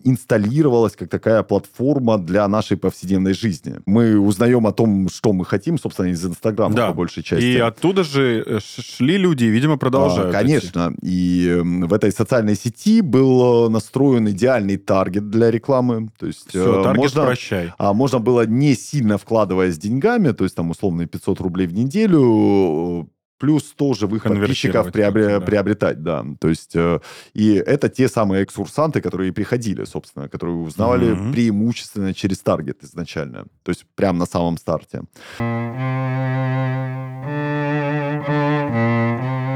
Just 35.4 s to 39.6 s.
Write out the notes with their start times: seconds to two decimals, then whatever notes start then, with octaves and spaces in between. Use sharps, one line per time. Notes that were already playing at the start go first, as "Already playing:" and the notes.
Already playing: A#2
35.77 C3
37.25 D3
38.24 D3
38.72 A#2
39.21 C3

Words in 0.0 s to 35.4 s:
инсталлировалось как такая платформа для нашей повседневной жизни. Мы узнаем о том, что мы хотим, собственно, из Инстаграма Да. по большей части. И оттуда же э, шли люди, и, видимо, продолжают. А, идти. конечно. И м, в этой социальной сети был был настроен идеальный таргет для рекламы. То есть Все, таргет можно, прощай. А, можно было не сильно вкладываясь деньгами, то есть там условно 500 рублей в неделю, плюс тоже живых подписчиков приобре- да. приобретать, да. То есть, э, и это те самые экскурсанты, которые приходили, собственно, которые узнавали mm-hmm. преимущественно через таргет изначально. То есть, прямо на самом старте.